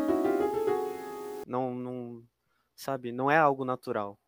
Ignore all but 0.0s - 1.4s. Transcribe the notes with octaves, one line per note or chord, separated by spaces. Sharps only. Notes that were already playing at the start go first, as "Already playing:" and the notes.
Already playing: A#3 C#4 D#4
E4 F#4
F4 G4
G#4
A4
F#4 G#4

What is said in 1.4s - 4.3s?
Não, não, sabe, não é algo natural.